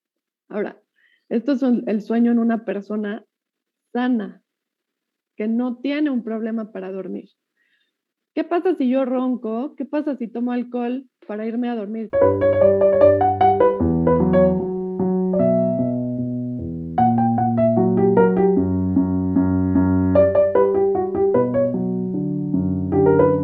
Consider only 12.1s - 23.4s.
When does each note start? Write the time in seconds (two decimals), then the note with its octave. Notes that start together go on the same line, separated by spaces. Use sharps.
12.13 C#5
12.21 G2 B4
12.41 C#5
12.53 C#5
12.61 G3 D5
12.81 D5
12.92 C#5
13.01 G2 D5
13.21 F#5
13.40 G3 F#5
13.60 B4
13.80 E2
14.07 B4
14.20 F#3
14.33 C#5
14.60 F#3
14.99 F#3
15.33 D5
15.39 B2 E5
15.79 B2
16.18 B2
16.59 E2
16.98 A#2 F#5
17.18 G5
17.38 A#2 F#5
17.57 E5
17.77 F#3 F#4
17.97 G4
18.17 F#3 A#4
18.37 G4
18.57 F#2
18.96 F#2
19.36 F#2
19.75 F#2
20.15 G3 D5
20.35 D5
20.55 G3 B4
20.74 G4
20.95 G3 F#4
21.15 G4
21.34 B2 B4
21.54 C#5
21.74 F#3
22.14 D3
22.53 F#2
22.92 D3 G4
23.06 A#4
23.19 B4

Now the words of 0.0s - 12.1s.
Ahora, esto es el sueño en una persona sana, que no tiene un problema para dormir. ¿Qué pasa si yo ronco? ¿Qué pasa si tomo alcohol para irme a dormir?